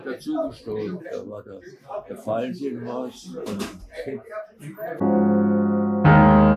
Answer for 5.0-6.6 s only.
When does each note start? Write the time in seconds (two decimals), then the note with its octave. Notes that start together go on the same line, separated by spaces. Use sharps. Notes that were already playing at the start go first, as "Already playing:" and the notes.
Already playing: G#2 F3 G#3 C#4 F#4
6.04 D#2 D#3 G#3